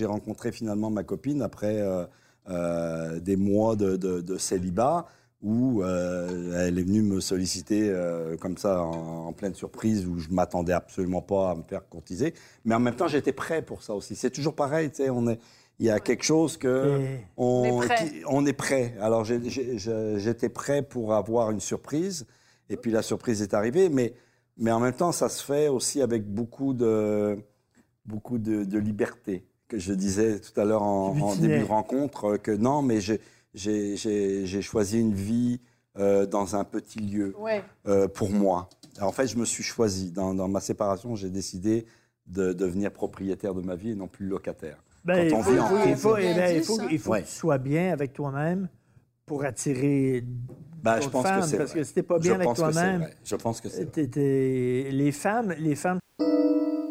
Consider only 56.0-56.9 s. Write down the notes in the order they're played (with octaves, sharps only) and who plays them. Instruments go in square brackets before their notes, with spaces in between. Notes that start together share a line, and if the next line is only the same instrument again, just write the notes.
[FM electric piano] D4 D#4 B4 E5